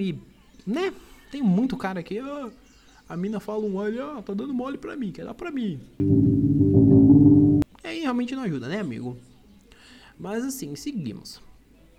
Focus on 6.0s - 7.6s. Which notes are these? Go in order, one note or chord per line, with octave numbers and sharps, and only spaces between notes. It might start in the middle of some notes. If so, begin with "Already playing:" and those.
Already playing: G2 D3
A1
A1
D3
G2
A1
A1
D3
G2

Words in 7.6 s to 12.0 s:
E aí realmente não ajuda, né, amigo? Mas assim, seguimos.